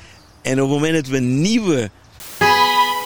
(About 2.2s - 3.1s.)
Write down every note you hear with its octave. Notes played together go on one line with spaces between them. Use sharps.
B3 G#4 B5